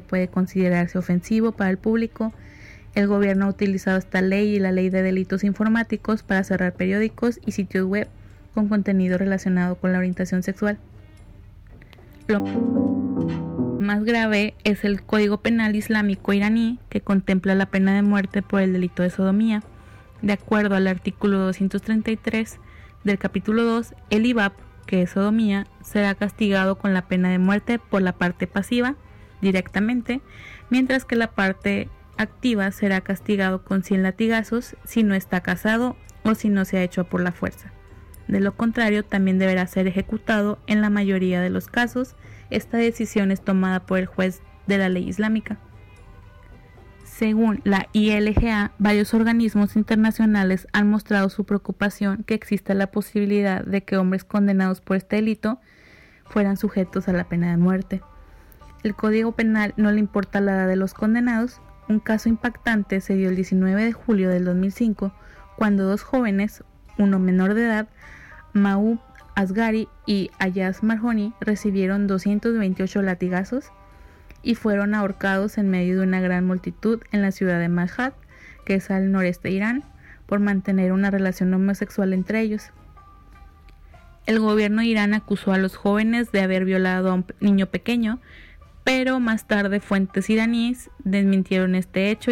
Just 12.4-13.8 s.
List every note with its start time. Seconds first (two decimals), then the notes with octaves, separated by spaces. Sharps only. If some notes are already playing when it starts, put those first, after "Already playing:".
Already playing: G2
12.54 A#3 C4
12.75 G2 B3 C#4
13.17 E2
13.58 B2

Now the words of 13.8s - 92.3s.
más grave es el Código Penal Islámico iraní, que contempla la pena de muerte por el delito de sodomía. De acuerdo al artículo 233 del capítulo 2, el IBAP, que es sodomía, será castigado con la pena de muerte por la parte pasiva directamente, mientras que la parte activa será castigado con 100 latigazos si no está casado o si no se ha hecho por la fuerza. De lo contrario, también deberá ser ejecutado en la mayoría de los casos. Esta decisión es tomada por el juez de la ley islámica. Según la ILGA, varios organismos internacionales han mostrado su preocupación que exista la posibilidad de que hombres condenados por este delito fueran sujetos a la pena de muerte. El Código Penal no le importa la edad de los condenados, un caso impactante se dio el 19 de julio del 2005 cuando dos jóvenes, uno menor de edad, Maub Asgari y Ayaz Marjoni, recibieron 228 latigazos y fueron ahorcados en medio de una gran multitud en la ciudad de Mashhad, que es al noreste de Irán, por mantener una relación homosexual entre ellos. El gobierno de Irán acusó a los jóvenes de haber violado a un niño pequeño, pero más tarde fuentes iraníes desmintieron este hecho